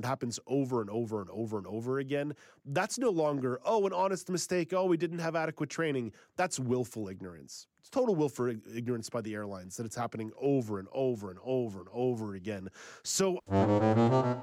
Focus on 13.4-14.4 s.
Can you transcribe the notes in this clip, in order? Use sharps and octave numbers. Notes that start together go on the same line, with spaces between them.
G2
A2
G#2
A2
A#2
C3
B2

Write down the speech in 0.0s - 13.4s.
happens over and over and over and over again that's no longer oh an honest mistake oh we didn't have adequate training that's willful ignorance it's total willful ignorance by the airlines that it's happening over and over and over and over again. So